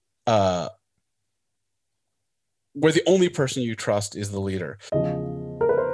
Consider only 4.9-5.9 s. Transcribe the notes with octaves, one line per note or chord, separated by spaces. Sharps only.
E2 C#3 F3 D#5
A#4
B4
C5